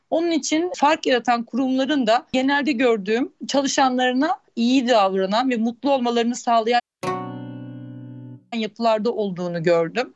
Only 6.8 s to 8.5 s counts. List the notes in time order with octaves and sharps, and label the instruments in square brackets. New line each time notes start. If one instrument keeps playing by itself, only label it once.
[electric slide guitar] B2 C4 D4 [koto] F#3 F#4